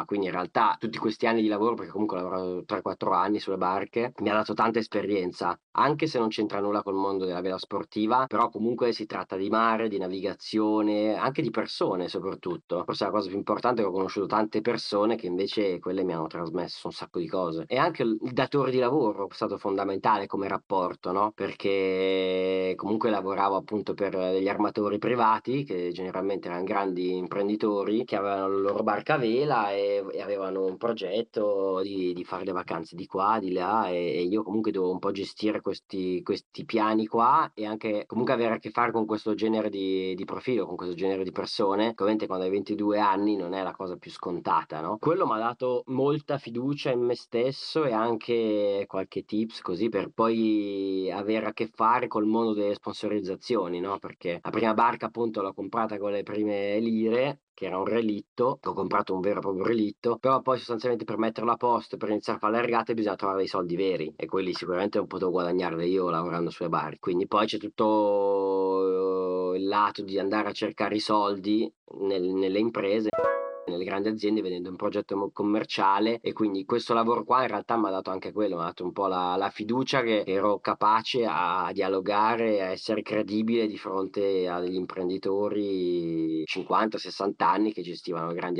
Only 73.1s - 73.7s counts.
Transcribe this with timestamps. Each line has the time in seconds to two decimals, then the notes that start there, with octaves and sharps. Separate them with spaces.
73.13 E5
73.18 B4
73.24 C#5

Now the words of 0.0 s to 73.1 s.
Quindi in realtà tutti questi anni di lavoro, perché comunque ho lavorato 3-4 anni sulle barche, mi ha dato tanta esperienza anche se non c'entra nulla col mondo della vela sportiva, però comunque si tratta di mare, di navigazione, anche di persone soprattutto. Forse la cosa più importante è che ho conosciuto tante persone che invece quelle mi hanno trasmesso un sacco di cose. E anche il datore di lavoro è stato fondamentale come rapporto, no? Perché comunque lavoravo appunto per degli armatori privati che generalmente erano grandi imprenditori che avevano la loro barca a vela e, e avevano un progetto di, di, fare le vacanze di qua, di là e, e, io comunque dovevo un po' gestire questi, questi piani qua e anche comunque avere a che fare con questo genere di, di profilo, con questo genere di persone ovviamente quando hai 22 anni non è la cosa più scontata, no? Quello mi ha dato molta fiducia in me stesso e anche qualche tips così per poi avere a che fare col mondo delle sponsorizzazioni, no? Perché la prima barca appunto l'ho comprata con le prime lire che era un relitto, ho comprato un vero e proprio relitto, però poi sostanzialmente per metterlo a posto, per iniziare a fare le regate bisogna trovare dei soldi veri e quelli sicuramente non potevo guadagnarli io lavorando sulle bar. Quindi poi c'è tutto il lato di andare a cercare i soldi nel, nelle imprese,